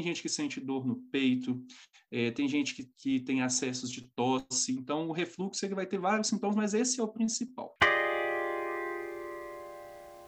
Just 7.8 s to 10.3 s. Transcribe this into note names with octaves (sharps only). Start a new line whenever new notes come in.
F4 G4 G#4 D5 D#5